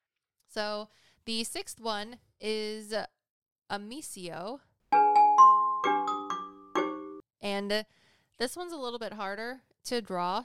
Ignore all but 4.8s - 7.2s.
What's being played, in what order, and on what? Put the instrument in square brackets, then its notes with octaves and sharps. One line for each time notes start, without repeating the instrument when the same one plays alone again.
[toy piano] D4 G#4 B4 G#5
G#5
C6
D4 G4 B4 D6
D#6
D6
D#4 G4 C5 D6